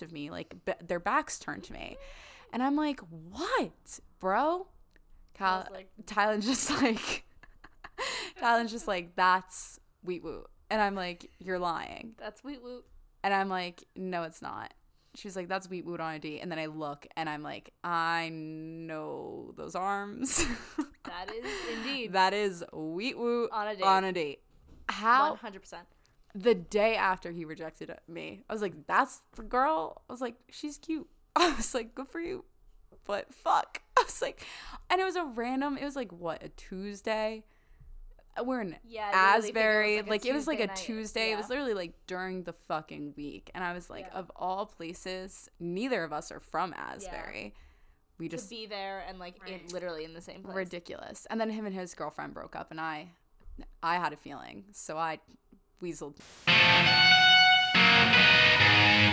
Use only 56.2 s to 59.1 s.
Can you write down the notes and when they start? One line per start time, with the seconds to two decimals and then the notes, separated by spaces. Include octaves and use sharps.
56.48 F3 A3
56.86 F#5
57.11 F#5
57.75 F#3 A#3
58.14 D#4 B4
58.61 G#2